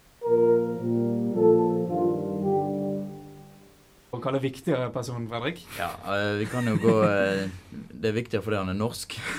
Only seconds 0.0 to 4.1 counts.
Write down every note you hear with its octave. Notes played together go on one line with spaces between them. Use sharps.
A#2 F3 A#4
A#2 G3
A#2 F3 A4
G2 D#3 G3 F4
G2 D3 G3 G4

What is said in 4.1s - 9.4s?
å kalle viktigere person, Fredrik. Ja, vi kan jo gå Det er viktigere fordi han er norsk.